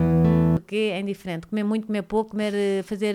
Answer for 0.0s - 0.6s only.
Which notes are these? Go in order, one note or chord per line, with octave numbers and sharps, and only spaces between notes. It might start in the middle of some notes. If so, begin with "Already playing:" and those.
Already playing: E2 E3 B3
A3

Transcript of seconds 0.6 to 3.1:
o quê, é indiferente, comer muito, comer pouco, comer, eh, fazer